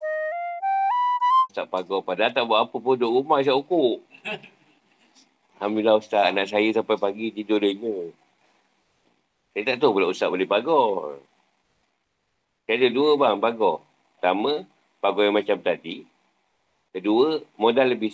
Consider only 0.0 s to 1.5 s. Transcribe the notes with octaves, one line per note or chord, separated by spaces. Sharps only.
D#5
F5
G5
B5
B5
C6